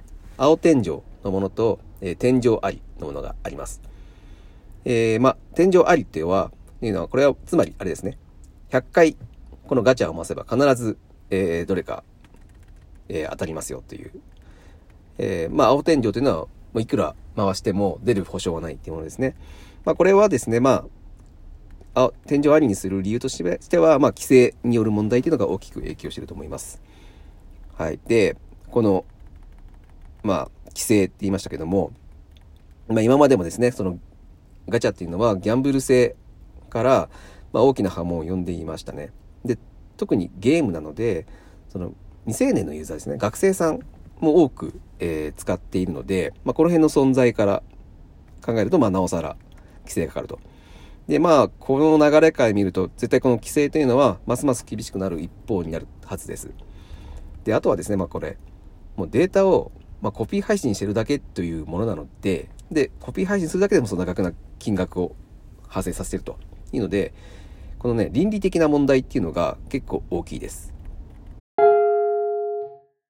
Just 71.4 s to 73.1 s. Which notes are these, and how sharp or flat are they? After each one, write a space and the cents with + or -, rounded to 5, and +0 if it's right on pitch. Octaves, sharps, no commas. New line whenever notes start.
G#4 +0 F5 -10